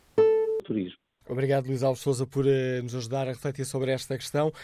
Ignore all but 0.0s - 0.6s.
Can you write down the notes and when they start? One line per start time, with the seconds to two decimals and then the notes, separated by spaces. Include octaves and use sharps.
0.18 A4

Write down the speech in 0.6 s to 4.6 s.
turismo. Obrigado, Luís Alves Souza, por uh, nos ajudar a refletir sobre esta questão.